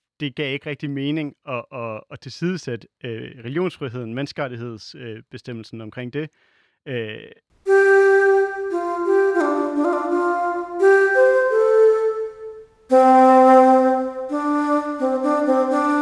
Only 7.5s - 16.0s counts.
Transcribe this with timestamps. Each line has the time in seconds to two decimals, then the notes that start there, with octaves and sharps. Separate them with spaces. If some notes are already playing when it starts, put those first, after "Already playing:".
7.67 G4
8.71 F4
9.06 G4
9.35 F4
9.41 D4
9.76 D4
9.85 F4
9.93 D4
10.11 F4
10.80 G4
11.15 C5
11.51 A4
12.90 C4
14.30 D4
15.00 C4
15.23 D4
15.47 C4
15.70 D4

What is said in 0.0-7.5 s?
det gav ikke rigtig mening at, at, at tilsidesætte øh, religionsfriheden, menneskerettighedsbestemmelsen øh, omkring det, øh,